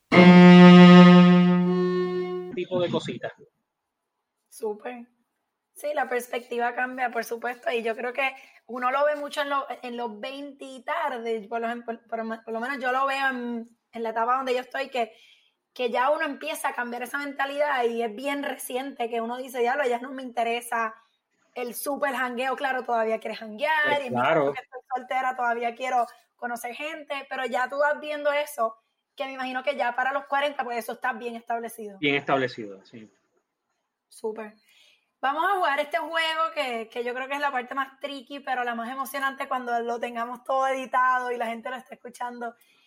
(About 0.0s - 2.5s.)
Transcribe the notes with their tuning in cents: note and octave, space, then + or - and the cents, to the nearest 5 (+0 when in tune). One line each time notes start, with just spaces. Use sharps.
F3 +35
F#4 -35